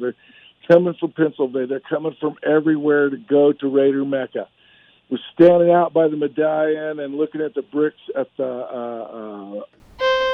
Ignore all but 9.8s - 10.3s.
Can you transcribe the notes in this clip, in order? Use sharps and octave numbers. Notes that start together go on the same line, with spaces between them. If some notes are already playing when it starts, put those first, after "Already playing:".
C5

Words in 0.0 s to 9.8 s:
They're coming from Pennsylvania. They're coming from everywhere to go to Raider Mecca. We're standing out by the medallion and looking at the bricks at the uh, uh,